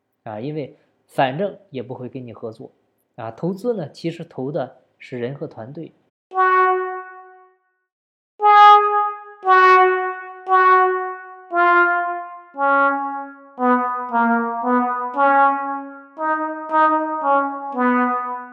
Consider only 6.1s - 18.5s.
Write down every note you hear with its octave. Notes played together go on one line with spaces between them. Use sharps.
F#4
G#4
F#4
F#4
F4
C#4
B3
A#3
B3
C#4
D#4
D#4
C#4
B3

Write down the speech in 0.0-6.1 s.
啊，因为反正也不会跟你合作。啊，投资呢，其实投的是人和团队，